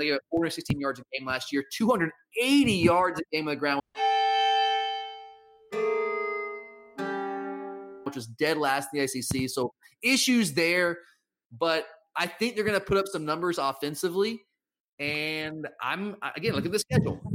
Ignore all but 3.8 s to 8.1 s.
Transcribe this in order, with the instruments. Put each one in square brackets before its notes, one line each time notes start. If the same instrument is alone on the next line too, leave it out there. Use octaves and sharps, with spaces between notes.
[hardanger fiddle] A4 G5
[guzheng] A3 A#3 D5 [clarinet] G#4
[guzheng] G3 G4 [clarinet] C#4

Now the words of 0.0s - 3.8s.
They got 416 yards a game last year, 280 yards a game on the ground,